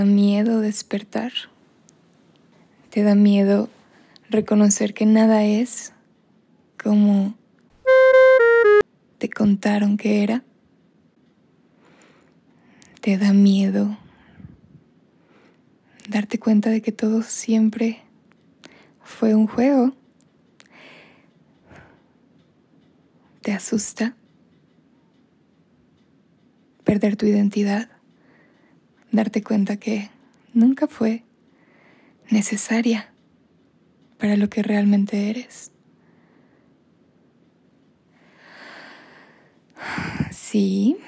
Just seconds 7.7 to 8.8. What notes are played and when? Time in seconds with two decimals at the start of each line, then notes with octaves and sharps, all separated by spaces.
7.87 C5
8.13 C5
8.39 A#4
8.64 G#4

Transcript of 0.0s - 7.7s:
miedo despertar? ¿Te da miedo reconocer que nada es como